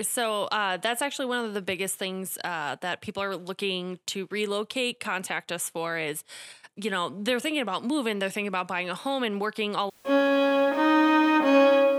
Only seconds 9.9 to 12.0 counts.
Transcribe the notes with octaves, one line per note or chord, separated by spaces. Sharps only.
C#4
D#4
C#4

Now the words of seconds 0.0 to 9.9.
So uh, that's actually one of the biggest things uh, that people are looking to relocate, contact us for is, you know, they're thinking about moving, they're thinking about buying a home and working all